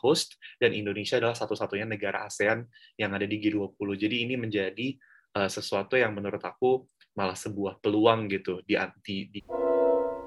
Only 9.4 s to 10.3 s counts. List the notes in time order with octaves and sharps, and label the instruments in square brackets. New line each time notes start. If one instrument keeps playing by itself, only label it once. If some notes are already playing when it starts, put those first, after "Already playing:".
[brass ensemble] C4 C#4 F4 A#4 B4 E5